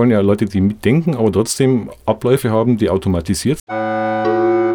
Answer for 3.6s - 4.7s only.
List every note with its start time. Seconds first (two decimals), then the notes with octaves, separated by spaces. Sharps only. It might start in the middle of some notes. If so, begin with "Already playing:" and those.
3.69 A2 F#5
4.25 F4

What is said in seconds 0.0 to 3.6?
wollen ja Leute, die mitdenken, aber trotzdem Abläufe haben, die automatisiert